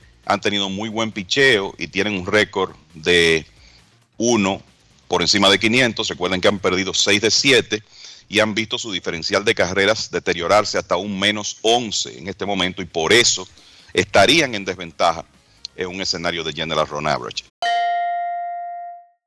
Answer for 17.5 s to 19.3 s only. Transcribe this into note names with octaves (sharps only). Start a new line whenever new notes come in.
F5 A#6